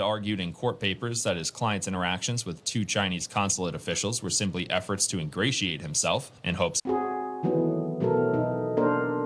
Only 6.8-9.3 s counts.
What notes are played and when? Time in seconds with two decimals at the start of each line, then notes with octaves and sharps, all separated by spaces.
6.85 C4 F#4 G#4
7.43 D#3 E3 F#3 A3 B3
8.00 B2 F#3 A3 B3 A4 A#4
8.34 B2 D#4
8.77 A#3 D4 A4 A#4 C5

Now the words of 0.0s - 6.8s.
argued in court papers that his client's interactions with two Chinese consulate officials were simply efforts to ingratiate himself in hopes